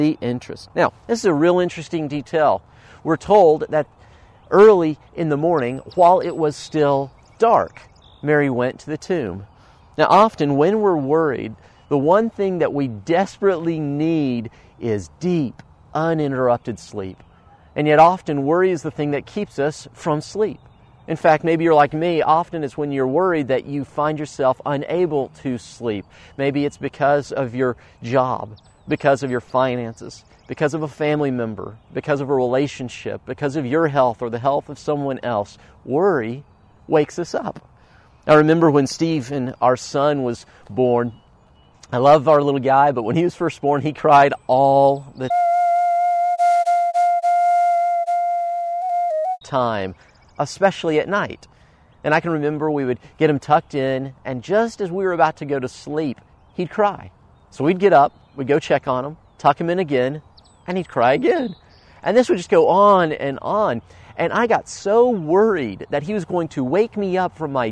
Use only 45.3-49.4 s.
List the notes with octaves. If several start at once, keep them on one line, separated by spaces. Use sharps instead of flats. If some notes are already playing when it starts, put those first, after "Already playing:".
Already playing: F5
F5
F5
F5
F5
F5
F#5
F5
D#5
F#5